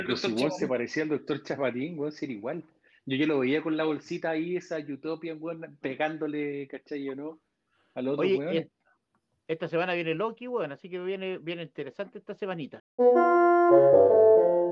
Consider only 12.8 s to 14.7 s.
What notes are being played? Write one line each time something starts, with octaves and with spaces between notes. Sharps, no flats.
B3
F4
C#3
G2
A3
F3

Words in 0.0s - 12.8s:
igual se parecía al doctor Chapatín, weón, ser igual. Yo que lo veía con la bolsita ahí, esa Utopian, weón, pegándole, ¿cachai? ¿o no? Al otro Oye, Esta semana viene Loki, weón, así que viene, viene interesante esta semanita.